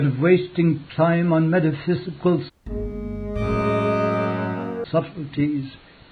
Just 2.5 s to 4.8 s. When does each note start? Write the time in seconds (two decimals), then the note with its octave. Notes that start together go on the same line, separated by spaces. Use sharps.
2.66 G1 G#3 A#3
3.36 F#2 A2 D#5 D6
4.55 A#3